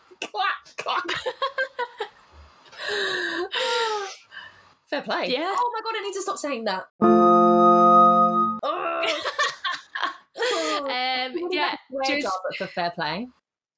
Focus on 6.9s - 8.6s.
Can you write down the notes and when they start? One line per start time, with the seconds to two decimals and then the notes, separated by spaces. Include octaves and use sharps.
7.02 F3 A3 F4 D#6